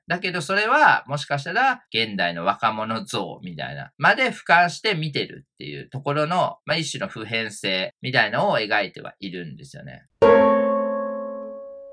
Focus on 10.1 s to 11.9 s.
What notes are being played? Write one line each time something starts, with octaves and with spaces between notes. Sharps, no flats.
A3 C4 A#4 C#5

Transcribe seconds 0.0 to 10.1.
だけどそれはもしかしたら現代の若者像みたいな、まで俯瞰して見てるっていうところの、まあ一種の普遍性みたいのを描いてはいるんですよね。